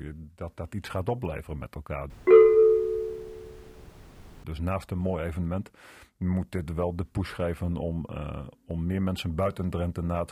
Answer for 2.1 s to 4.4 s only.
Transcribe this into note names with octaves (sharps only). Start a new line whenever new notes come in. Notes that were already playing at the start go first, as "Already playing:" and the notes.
F#4 A4